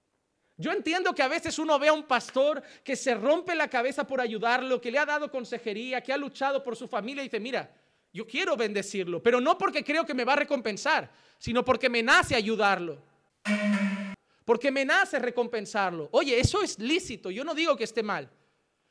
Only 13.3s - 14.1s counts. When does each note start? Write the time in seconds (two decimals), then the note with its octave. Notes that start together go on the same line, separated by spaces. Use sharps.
13.46 G#3
13.73 G3